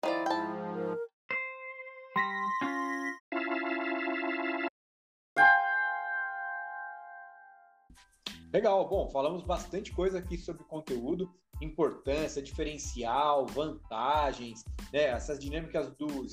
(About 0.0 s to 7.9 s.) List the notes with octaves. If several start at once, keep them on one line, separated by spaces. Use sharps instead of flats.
D#3 F3 E4 D5
G#2 F3 G5 A5
A#4
C5
G3 C6 A#6 B6
C#4 F4
C#4 E4 F4 E5 F5 A5
F5 G5 G#5 C6